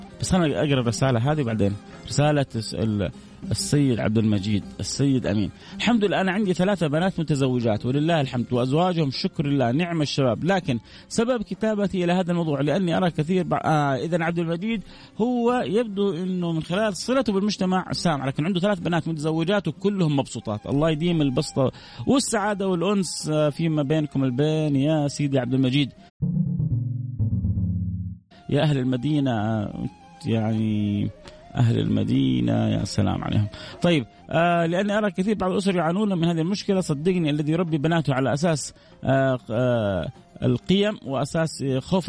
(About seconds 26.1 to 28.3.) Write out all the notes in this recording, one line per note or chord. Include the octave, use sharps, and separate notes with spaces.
C#3 F3
D#3 F#3
C#3 F3
B2 D#3
A#2 C#3
G#2 B2
F#2 A#2
F2 G#2
F2 G#2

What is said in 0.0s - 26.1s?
بس أنا أقرأ الرسالة هذه بعدين رسالة السيد عبد المجيد السيد أمين. الحمد لله أنا عندي ثلاثة بنات متزوجات ولله الحمد. وأزواجهم شكر لله نعم الشباب. لكن سبب كتابتي إلى هذا الموضوع لأني أرى كثير بع... آه اذا عبد المجيد هو يبدو إنه من خلال صلته بالمجتمع سامع لكن عنده ثلاث بنات متزوجات وكلهم مبسوطات. الله يديم البسطة والسعادة والأنس آه، فيما بينكم البين. يا سيدي عبد المجيد